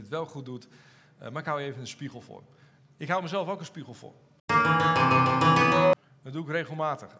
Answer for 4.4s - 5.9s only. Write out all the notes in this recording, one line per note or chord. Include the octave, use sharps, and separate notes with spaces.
A#3
E3
E3
C3
C3
C3
E3
B3
F#3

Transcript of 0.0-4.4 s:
het wel goed doet, eh, maar ik hou even een spiegel voor. Ik hou mezelf ook een spiegel voor.